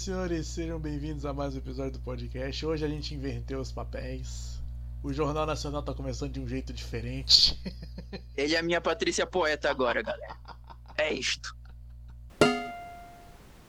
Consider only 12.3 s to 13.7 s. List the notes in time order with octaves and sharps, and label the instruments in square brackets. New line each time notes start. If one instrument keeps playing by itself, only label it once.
[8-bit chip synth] B3 G#4 [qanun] F5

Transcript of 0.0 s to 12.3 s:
senhores. Sejam bem-vindos a mais um episódio do podcast. Hoje a gente inverteu os papéis. O Jornal Nacional está começando de um jeito diferente. Ele é a minha Patrícia Poeta agora, galera. É isto.